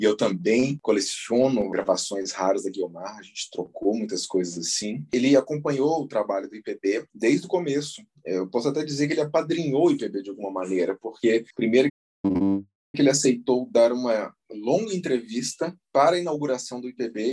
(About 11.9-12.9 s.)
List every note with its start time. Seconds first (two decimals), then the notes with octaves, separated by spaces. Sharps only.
12.24 G2
12.30 F#2
12.35 F2
12.40 G2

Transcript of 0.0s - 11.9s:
eu também coleciono gravações raras da Guilmar. A gente trocou muitas coisas assim. Ele acompanhou o trabalho do IPB desde o começo. Eu posso até dizer que ele apadrinhou o IPB de alguma maneira, porque primeiro